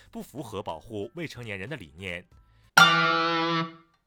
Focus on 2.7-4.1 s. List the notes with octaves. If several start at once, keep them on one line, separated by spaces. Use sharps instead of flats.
E3 D6 F6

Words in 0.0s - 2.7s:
不符合保护未成年人的理念。